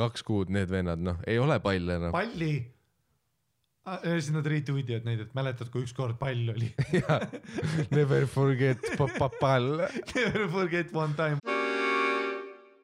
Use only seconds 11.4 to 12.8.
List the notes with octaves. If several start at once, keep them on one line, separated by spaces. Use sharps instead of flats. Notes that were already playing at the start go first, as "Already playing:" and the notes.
A#3 C#4 D4 F#4 G4 D5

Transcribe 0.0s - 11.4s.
kaks kuud need vennad noh, ei ole palle enam. palli. ja siis nad retweet ivad neid, et mäletad, kui ükskord pall oli. Never forget papa pall. Never forget one time